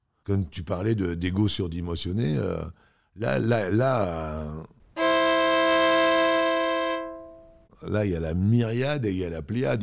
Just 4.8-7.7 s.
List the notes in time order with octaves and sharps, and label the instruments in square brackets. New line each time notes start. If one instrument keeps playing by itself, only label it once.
[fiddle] E4 C5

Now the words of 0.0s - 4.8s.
Comme tu parlais de- d'ego surdimensionné, euh, là, là, là,